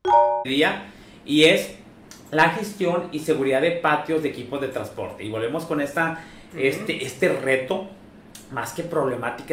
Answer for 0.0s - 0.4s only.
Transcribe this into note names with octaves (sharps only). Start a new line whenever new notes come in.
F#4 D5 G#5 A#5